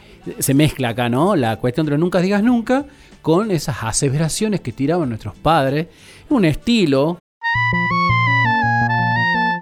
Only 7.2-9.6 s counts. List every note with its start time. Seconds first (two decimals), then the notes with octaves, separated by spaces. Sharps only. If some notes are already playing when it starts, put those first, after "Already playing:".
7.44 A#5
7.55 A#2 B5
7.73 F3 B5
7.91 F3 C#6
8.09 A#2 C6
8.27 C#4 B5
8.44 A#3 A5
8.62 A#2 G#5
8.81 A#2
8.89 A5
8.99 F3
9.16 F3 A#5
9.34 A#3 A5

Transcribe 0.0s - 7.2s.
se mezcla acá, ¿no? La cuestión de los nunca digas nunca con esas aseveraciones que tiraban nuestros padres. Un estilo,